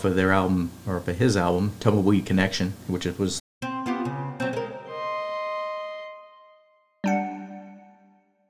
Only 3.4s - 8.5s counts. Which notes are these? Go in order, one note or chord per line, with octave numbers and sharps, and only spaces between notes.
C4
B3 F4 G4
C#3
F#3 C4
G#3 A#4
D#5 C6
G3 D4 F#5